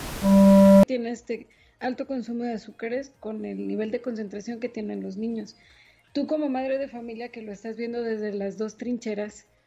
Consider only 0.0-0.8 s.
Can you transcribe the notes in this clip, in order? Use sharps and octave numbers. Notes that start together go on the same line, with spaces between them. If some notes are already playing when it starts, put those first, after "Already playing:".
G3